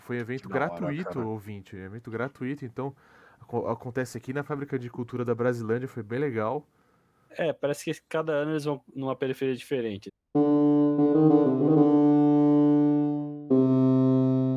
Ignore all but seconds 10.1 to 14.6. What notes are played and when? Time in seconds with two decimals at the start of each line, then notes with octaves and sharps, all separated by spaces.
10.35 D3
10.98 D3
11.14 D#3
11.29 D3
11.45 C3
11.61 D3
11.68 D#3
11.76 D3
13.51 C3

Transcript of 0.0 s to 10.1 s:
Foi um evento Da hora, gratuito, cara. ouvinte. Evento gratuito, então... aco- Acontece aqui na Fábrica de Cultura da Brasilândia, foi bem legal. É, parece que cada ano eles vão numa periferia diferente.